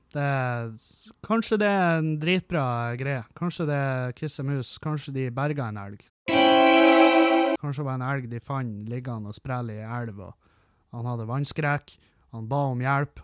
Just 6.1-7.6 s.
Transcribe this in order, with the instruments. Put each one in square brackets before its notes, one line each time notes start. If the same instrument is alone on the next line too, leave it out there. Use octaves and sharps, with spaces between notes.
[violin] C#4 G5 [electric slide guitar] E4 [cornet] C5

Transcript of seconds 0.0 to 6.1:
Det er, kanskje det er en dritbra greie. Kanskje det er Kiss mus. Kanskje de berga en elg.